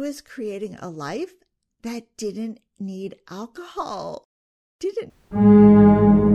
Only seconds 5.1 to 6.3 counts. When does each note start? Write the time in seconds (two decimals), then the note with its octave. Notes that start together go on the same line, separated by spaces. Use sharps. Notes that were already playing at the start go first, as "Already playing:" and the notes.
5.33 A1 G#2 G#3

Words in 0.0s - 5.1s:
was creating a life that didn't need alcohol didn't